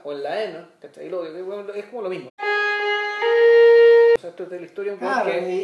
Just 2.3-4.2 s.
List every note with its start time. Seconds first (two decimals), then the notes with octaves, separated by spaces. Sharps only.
2.41 G#4
2.81 G#4
3.22 A#4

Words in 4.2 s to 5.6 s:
O sea, esto es de la historia un poco Claro, que...